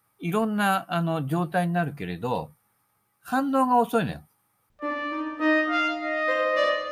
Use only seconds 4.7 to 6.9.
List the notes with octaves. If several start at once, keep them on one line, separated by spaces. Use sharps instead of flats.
D4 D5
D#4
D#4 D#5
F5
D#5
C5
D5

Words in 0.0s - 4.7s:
いろんな、あの、状態になるけれど、反応が遅いのよ。